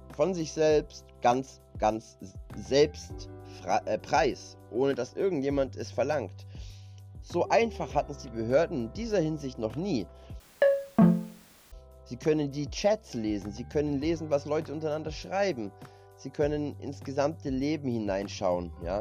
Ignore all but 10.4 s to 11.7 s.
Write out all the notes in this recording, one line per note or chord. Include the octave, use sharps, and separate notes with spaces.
C#5
F3 A3